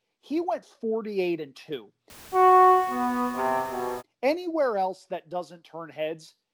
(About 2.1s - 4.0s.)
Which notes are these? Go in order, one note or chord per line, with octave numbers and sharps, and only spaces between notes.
F#4
B3
C3
B2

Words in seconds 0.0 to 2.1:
He went 48 and 2.